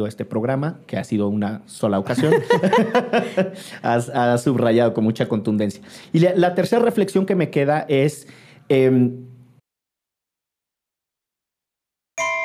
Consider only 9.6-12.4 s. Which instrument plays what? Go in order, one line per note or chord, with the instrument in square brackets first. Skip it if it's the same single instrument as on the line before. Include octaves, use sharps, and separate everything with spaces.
[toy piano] E5 B5 [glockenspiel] C6 C7 D7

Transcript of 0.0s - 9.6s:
a este programa, que ha sido una sola ocasión, ha, ha subrayado con mucha contundencia. Y la, la tercera reflexión que me queda es em,